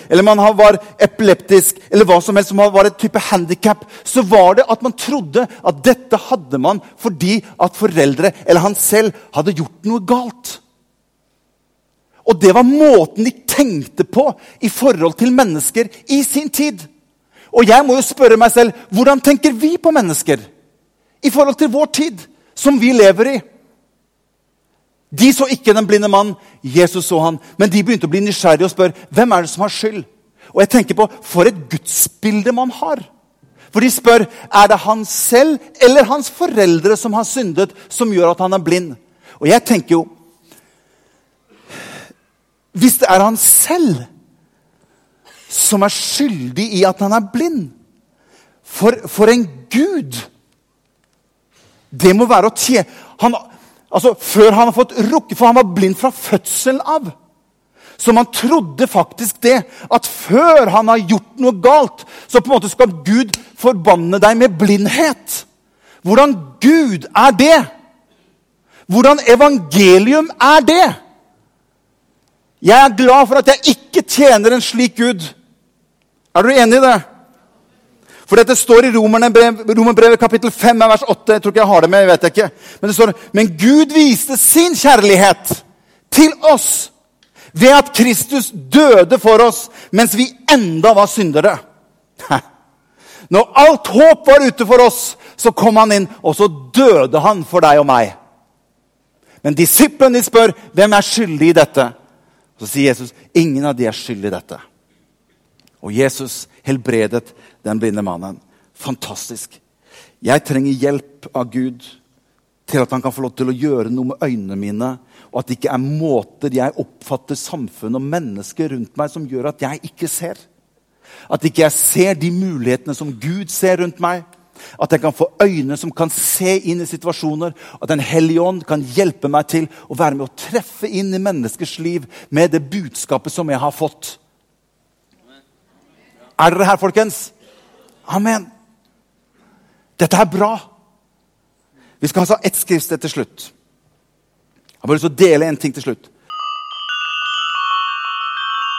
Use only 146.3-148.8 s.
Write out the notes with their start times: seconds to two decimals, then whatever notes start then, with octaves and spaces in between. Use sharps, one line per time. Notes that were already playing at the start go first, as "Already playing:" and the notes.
Already playing: D#6 F#7
146.39 D6
146.56 D6
146.71 D6 G7
146.80 F#7
146.89 F#6 F7
147.01 E7
147.05 F#6
147.13 F7
147.22 D6 G7
147.34 F#7
147.38 E6 F7
147.50 F#7
147.55 C#6
147.71 C#6
147.88 G6
148.05 C#6
148.21 E6
148.37 G6 G7
148.50 F#7
148.54 G6
148.62 F7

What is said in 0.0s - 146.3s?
eller man var epileptisk, eller hva som helst som var et type handikap, så var det at man trodde at dette hadde man fordi at foreldre eller han selv hadde gjort noe galt. Og det var måten de tenkte på i forhold til mennesker i sin tid. Og jeg må jo spørre meg selv hvordan tenker vi på mennesker i forhold til vår tid, som vi lever i? De så ikke den blinde mannen. Jesus så han. Men de begynte å bli nysgjerrige og spørre hvem er det som har skyld. Og jeg tenker på For et gudsbilde man har. For de spør er det han selv eller hans foreldre som har syndet, som gjør at han er blind. Og jeg tenker jo hvis det er han selv som er skyldig i at han er blind. For, for en gud! Det må være å tjene altså, Før han har fått rukke, For han var blind fra fødselen av. Så man trodde faktisk det, at før han har gjort noe galt, så på en måte skal Gud forbanne deg med blindhet. Hvordan Gud er det? Hvordan evangelium er det? Jeg er glad for at jeg ikke tjener en slik Gud. Er du enig i det? For dette står i Romerbrevet kapittel 5, vers 8. Jeg tror ikke jeg har det med. jeg vet ikke. Men det står Men Gud viste sin kjærlighet til oss ved at Kristus døde for oss mens vi enda var syndere. Når alt håp var ute for oss, så kom han inn, og så døde han for deg og meg. Men disiplene spør hvem er skyldig i dette. Så sier Jesus ingen av de er skyld i dette. Og Jesus helbredet den blinde mannen. Fantastisk. Jeg trenger hjelp av Gud til at han kan få lov til å gjøre noe med øynene mine. Og at det ikke er måter jeg oppfatter samfunnet og mennesker rundt meg som gjør at jeg ikke ser. At ikke jeg ser de mulighetene som Gud ser rundt meg. At jeg kan få øyne som kan se inn i situasjoner. At Den hellige ånd kan hjelpe meg til å være med å treffe inn i menneskers liv med det budskapet som jeg har fått. Er dere her, folkens? Amen. Dette er bra. Vi skal ha ett skriftsted til slutt. Jeg har bare lyst til å dele en ting til slutt